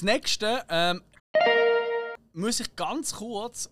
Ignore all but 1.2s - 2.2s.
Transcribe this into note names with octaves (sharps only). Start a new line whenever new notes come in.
D#5
F5
A#4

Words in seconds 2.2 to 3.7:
muss ich ganz kurz